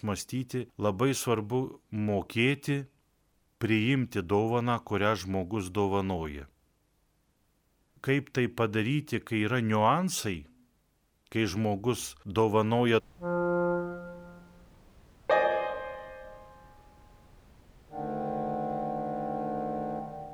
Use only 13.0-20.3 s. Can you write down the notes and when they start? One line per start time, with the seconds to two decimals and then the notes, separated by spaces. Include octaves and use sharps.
13.21 F3
15.30 C5 D5 D#5 G#5
17.88 D2 D3 D#3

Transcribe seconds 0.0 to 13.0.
mąstyti, labai svarbu mokėti, priimti dovaną, kurią žmogus dovanoja. Kaip tai padaryti, kai yra niuansai, kai žmogus dovanoja